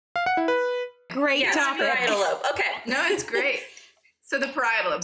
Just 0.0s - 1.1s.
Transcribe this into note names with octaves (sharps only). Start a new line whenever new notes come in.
F5
F#5
E4
B4